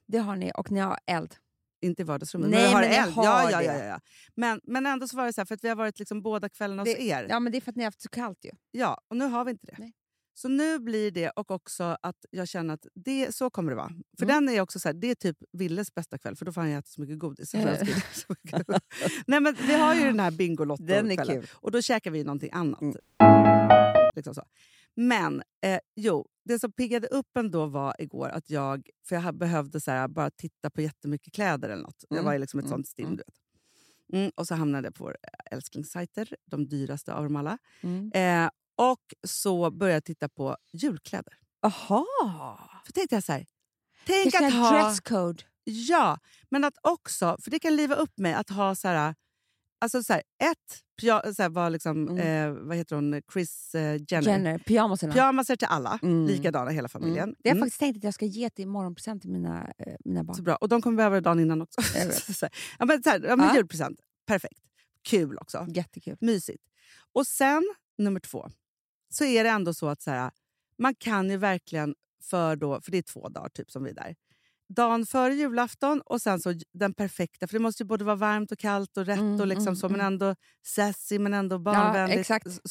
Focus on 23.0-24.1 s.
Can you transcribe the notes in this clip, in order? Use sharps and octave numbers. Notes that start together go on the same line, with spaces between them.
A2 G#3 C#4 E5 G#5
E5 G#5
D#5 F#5
D#5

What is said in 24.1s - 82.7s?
Liksom så. Men eh, jo, det som piggade upp ändå var igår att jag, för jag behövde så här, bara titta på jättemycket kläder eller något. Jag Mm. var i liksom ett Mm. sånt stim. Mm. Du vet. Mm, och så hamnade jag på vår älsklingssajter, de dyraste av dem alla. Mm. Eh, och så började jag titta på julkläder. Aha! För tänkte jag så här, tänk Kanske att ha... dresscode. Ja, men att också, för det kan liva upp mig att ha så här, alltså så här, ett, pja, så här, var liksom, Mm. eh, vad heter hon, Chris eh, Jenner. Jenner, pyjamaserna. Pyjamaser till alla, Mm. likadana hela familjen. Mm. Det har jag Mm, faktiskt tänkt att jag ska ge till morgonpresent till mina, eh, mina barn. Så bra. Och de kommer behöva det dagen innan också. Ja, men, så här, ja, men Ja. julpresent, perfekt. Kul också. Jättekul. Mysigt. Och sen, nummer två, så är det ändå så att så här, man kan ju verkligen, för, då, för det är två dagar typ som vi är där, dagen före julafton och sen så den perfekta. För det måste ju både vara varmt och kallt och rätt Mm, och liksom mm, så, men mm. ändå sassy men ändå barnvänligt. exakt.